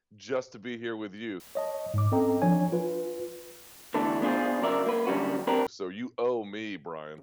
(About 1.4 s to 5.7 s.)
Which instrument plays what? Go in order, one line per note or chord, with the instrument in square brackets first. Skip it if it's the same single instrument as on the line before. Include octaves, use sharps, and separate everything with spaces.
[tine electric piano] C#5 D#5 A5
G#2 D6
C4 C#4 A4 D#5 G5 A#5
F3 D4 C#5 G#5
F4 B4
[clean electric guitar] E2 D3 E3 A3 D4
B3 D4 F4 G#4 C5
C#3 F#3 A#4 D5 E5
A#3 B4
D3 F#3 G3 C#4 F#4
C4 D4 G4 A#4 B4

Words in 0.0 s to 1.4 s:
just to be here with you.